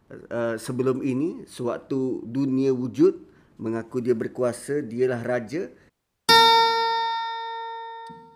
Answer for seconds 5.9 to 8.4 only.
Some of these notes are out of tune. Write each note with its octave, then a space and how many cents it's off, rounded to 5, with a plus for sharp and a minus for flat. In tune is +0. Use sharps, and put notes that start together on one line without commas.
A#4 -35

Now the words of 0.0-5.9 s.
uh, sebelum ini, sewaktu dunia wujud, mengaku dia berkuasa, dialah raja